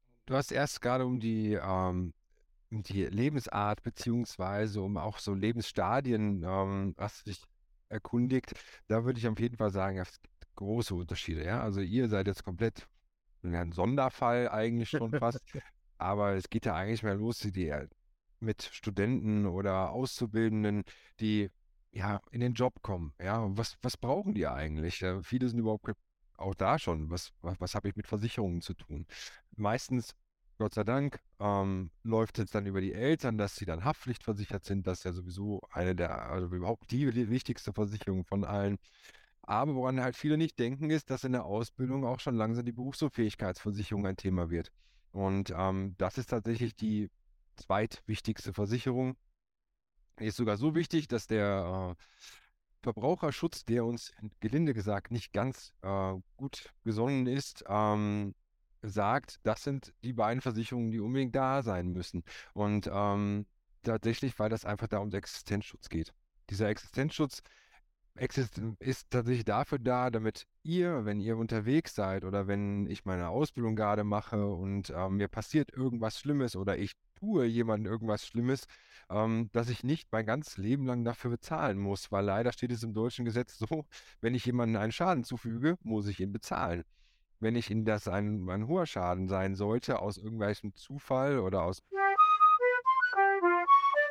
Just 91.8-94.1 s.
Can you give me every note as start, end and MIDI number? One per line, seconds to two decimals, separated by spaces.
91.93 92.16 67
92.17 92.39 87
92.39 92.56 87
92.61 92.78 71
92.86 93.01 84
93.01 93.13 90
93.15 93.37 67
93.42 93.66 65
93.67 93.93 85
93.95 94.06 74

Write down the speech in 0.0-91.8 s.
du hast erst gerade um die ähm, die Lebensart beziehungsweise um auch so Lebensstadien ähm, hast du dich erkundigt, da würde ich auf jeden Fall sagen, es gibt große Unterschiede. Ja? Also ihr seid jetzt komplett ein Sonderfall eigentlich schon fast, aber es geht ja eigentlich mehr los die, mit Studenten oder Auszubildenden, die ja in den Job kommen. Ja, was, was brauchen die eigentlich? Ja, viele sind überhaupt auch da schon. Was, was, was habe ich mit Versicherungen zu tun? Meistens Gott sei Dank ähm, läuft es dann über die Eltern, dass sie dann haftpflichtversichert sind. Das ist ja sowieso eine der, also überhaupt die wichtigste Versicherung von allen. Aber woran halt viele nicht denken, ist, dass in der Ausbildung auch schon langsam die Berufsunfähigkeitsversicherung ein Thema wird. Und ähm, das ist tatsächlich die zweitwichtigste Versicherung. Ist sogar so wichtig, dass der äh, Verbraucherschutz, der uns gelinde gesagt nicht ganz äh, gut gesonnen ist, ähm, sagt, das sind die beiden Versicherungen, die unbedingt da sein müssen. Und ähm, tatsächlich, weil das einfach da um den Existenzschutz geht. Dieser Existenzschutz ist tatsächlich dafür da, damit ihr, wenn ihr unterwegs seid oder wenn ich meine Ausbildung gerade mache und äh, mir passiert irgendwas Schlimmes oder ich tue jemandem irgendwas Schlimmes, ähm, dass ich nicht mein ganzes Leben lang dafür bezahlen muss, weil leider steht es im deutschen Gesetz so, wenn ich jemandem einen Schaden zufüge, muss ich ihn bezahlen wenn ich Ihnen das ein, ein hoher Schaden sein sollte, aus irgendwelchem Zufall oder aus